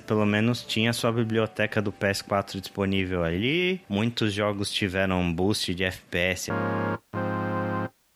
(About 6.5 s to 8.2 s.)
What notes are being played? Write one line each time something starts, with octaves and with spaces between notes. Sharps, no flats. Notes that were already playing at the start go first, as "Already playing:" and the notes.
Already playing: G#2 F3 A#3 C#4
G#2 F3 C4